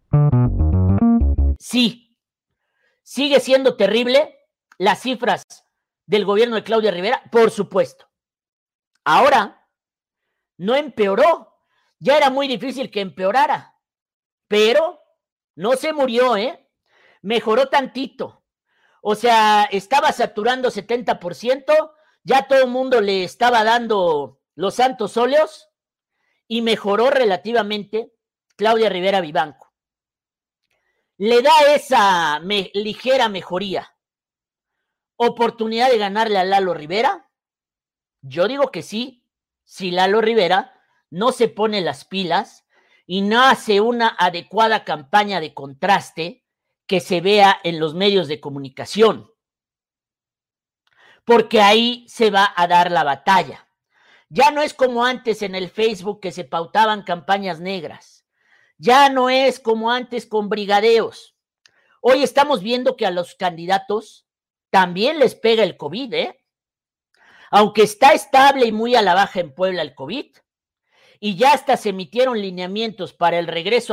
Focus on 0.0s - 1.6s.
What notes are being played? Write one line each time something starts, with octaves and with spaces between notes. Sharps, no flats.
D3
B2
F#1
D#2
F#2
G2
A#3
C#2
C#2